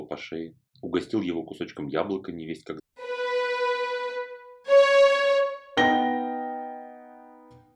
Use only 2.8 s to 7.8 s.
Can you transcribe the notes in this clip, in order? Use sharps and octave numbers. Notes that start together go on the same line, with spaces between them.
B4
C#5
B3 D#4 G5 A#6 G7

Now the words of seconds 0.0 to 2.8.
по шее, угостил его кусочком яблока, невесть как